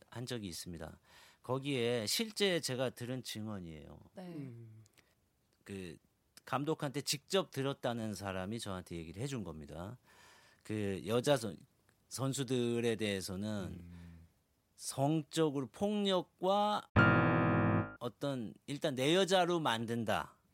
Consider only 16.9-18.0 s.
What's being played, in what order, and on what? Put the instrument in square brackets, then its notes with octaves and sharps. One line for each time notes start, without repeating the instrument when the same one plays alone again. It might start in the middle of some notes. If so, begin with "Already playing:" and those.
[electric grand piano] G#1 F6 [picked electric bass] G#2 B2 E3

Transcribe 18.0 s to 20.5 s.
어떤 일단 내 여자로 만든다.